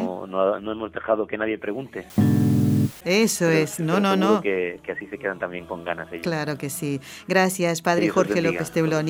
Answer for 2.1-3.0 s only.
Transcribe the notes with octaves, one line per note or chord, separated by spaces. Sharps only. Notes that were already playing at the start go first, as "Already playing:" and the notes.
G#2 B2 D3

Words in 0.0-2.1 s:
no, no, hemos dejado que nadie pregunte.